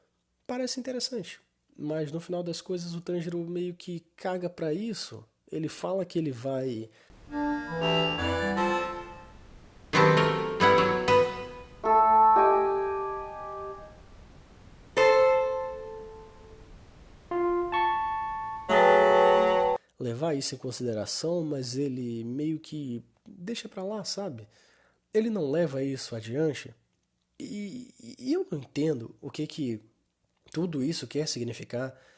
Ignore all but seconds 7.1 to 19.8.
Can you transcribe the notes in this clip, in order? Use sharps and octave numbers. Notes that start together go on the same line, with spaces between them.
A#3 D4
E3 B5
D2 G4 E5 F7
F2 E3 D5 F#5 G#6
G3 A6
F3 C4 A4 E6
D#3 F#3 B3 C4 G4 A5
A3 A#4
G3 B3 E4 F#5
F#3
B3 B4
A3 A4
G4 D#5 G#5 D6
A4 C5
F4
A5 C#6
F#3 A3 G#4 B4 G5 A5 A6